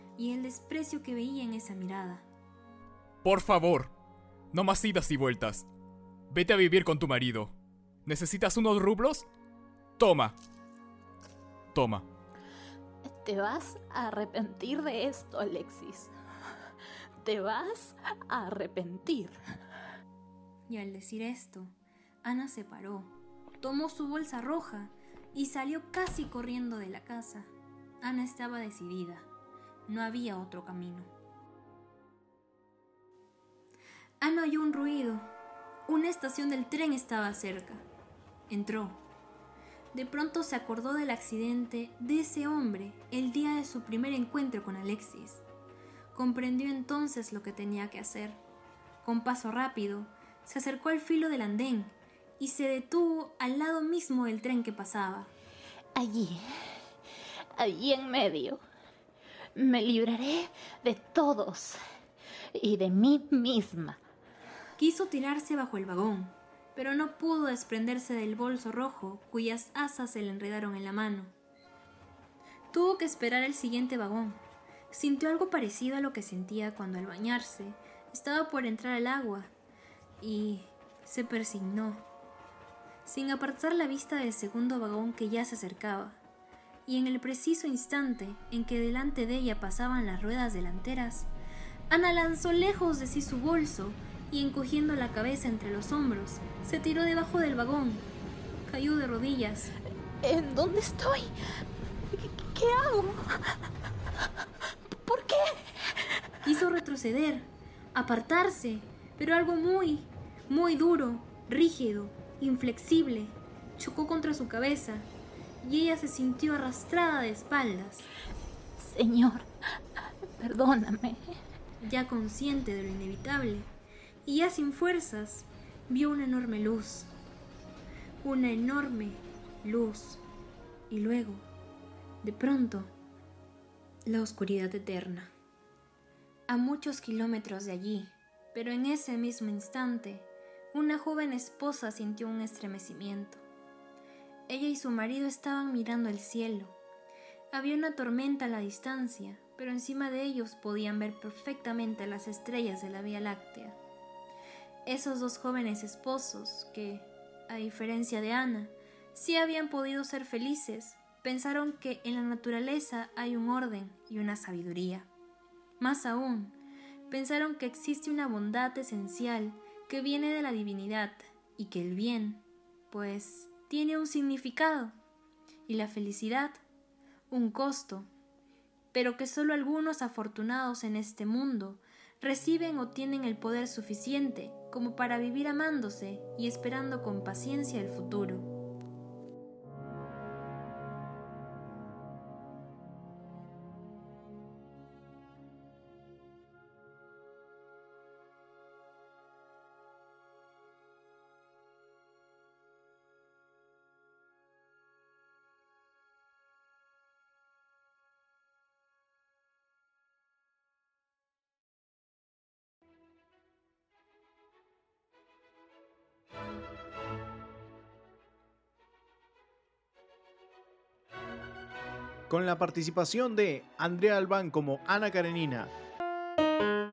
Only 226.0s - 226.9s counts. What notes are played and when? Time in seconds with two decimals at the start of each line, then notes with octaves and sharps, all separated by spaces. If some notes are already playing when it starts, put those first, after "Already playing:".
Already playing: F4
226.38 D#4
226.60 G#3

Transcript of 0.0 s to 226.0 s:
y el desprecio que veía en esa mirada. Por favor, no más idas y vueltas. Vete a vivir con tu marido. ¿Necesitas unos rublos? Toma. Toma. Te vas a arrepentir de esto, Alexis. Te vas a arrepentir. Y al decir esto, Ana se paró, tomó su bolsa roja y salió casi corriendo de la casa. Ana estaba decidida. No había otro camino. Ana oyó un ruido. Una estación del tren estaba cerca. Entró. De pronto se acordó del accidente de ese hombre el día de su primer encuentro con Alexis. Comprendió entonces lo que tenía que hacer. Con paso rápido, se acercó al filo del andén y se detuvo al lado mismo del tren que pasaba. Allí, allí en medio, me libraré de todos y de mí misma. Quiso tirarse bajo el vagón, pero no pudo desprenderse del bolso rojo cuyas asas se le enredaron en la mano. Tuvo que esperar el siguiente vagón. Sintió algo parecido a lo que sentía cuando al bañarse estaba por entrar al agua y se persignó, sin apartar la vista del segundo vagón que ya se acercaba. Y en el preciso instante en que delante de ella pasaban las ruedas delanteras, Ana lanzó lejos de sí su bolso y encogiendo la cabeza entre los hombros, se tiró debajo del vagón. Cayó de rodillas. ¿En dónde estoy? ¿Qué, hago? ¿Por qué? Quiso retroceder, apartarse, pero algo muy, muy duro, rígido, inflexible, chocó contra su cabeza y ella se sintió arrastrada de espaldas. Señor, perdóname. Ya consciente de lo inevitable, y ya sin fuerzas, vio una enorme luz. Una enorme luz. Y luego, de pronto, la oscuridad eterna. A muchos kilómetros de allí, pero en ese mismo instante, una joven esposa sintió un estremecimiento. Ella y su marido estaban mirando el cielo. Había una tormenta a la distancia, pero encima de ellos podían ver perfectamente las estrellas de la Vía Láctea. Esos dos jóvenes esposos que, a diferencia de Ana, sí habían podido ser felices, pensaron que en la naturaleza hay un orden y una sabiduría. Más aún, pensaron que existe una bondad esencial que viene de la divinidad y que el bien, pues, tiene un significado y la felicidad un costo, pero que solo algunos afortunados en este mundo reciben o tienen el poder suficiente como para vivir amándose y esperando con paciencia el futuro. Con la participación de Andrea Albán como Ana Karenina,